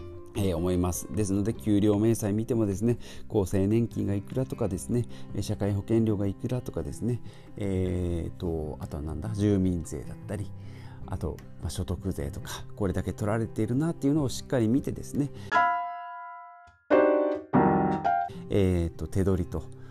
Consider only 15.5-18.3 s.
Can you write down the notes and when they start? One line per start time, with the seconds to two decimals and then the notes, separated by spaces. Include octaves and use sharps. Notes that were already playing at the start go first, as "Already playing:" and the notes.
15.52 F5 B5 E6 F6 G#6
16.90 D4 D#4 F#4 G4 C5 D5
17.53 C2 F2 D#3 F#3
18.05 F5 G5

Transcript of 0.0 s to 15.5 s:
えー、思います。ですので給料明細見てもですね厚生年金がいくらとかですね社会保険料がいくらとかですねえーと、あとはなんだ住民税だったりあと、まあ、所得税とかこれだけ取られているなっていうのをしっかり見てですね、